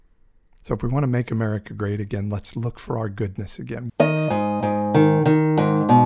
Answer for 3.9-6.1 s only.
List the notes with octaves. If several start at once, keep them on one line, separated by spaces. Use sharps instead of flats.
D#3 D#5
G#2
G#2
D#3
D#3
G#2
B2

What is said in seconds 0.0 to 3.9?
So if we want to make America great again, let's look for our goodness again.